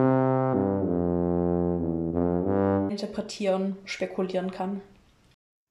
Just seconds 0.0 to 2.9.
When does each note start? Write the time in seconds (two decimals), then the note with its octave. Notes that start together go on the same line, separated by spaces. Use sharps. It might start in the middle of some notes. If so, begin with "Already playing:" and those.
Already playing: C3
0.54 G2
0.85 F2
1.80 E2
2.13 F2
2.44 G2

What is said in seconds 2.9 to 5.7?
interpretieren, spekulieren kann.